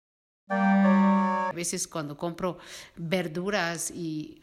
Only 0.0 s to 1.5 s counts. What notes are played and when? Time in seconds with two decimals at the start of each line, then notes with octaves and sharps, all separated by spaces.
0.50 G3 A#3 D5 G5
0.84 F#3 C#5 D5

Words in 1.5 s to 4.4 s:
veces cuando compro verduras y